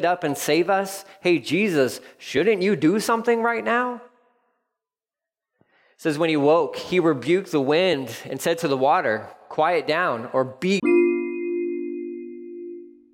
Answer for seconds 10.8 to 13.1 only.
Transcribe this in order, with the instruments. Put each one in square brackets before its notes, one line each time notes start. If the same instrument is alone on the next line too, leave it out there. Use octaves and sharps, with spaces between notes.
[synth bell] B3 D4 F4 C7 D#7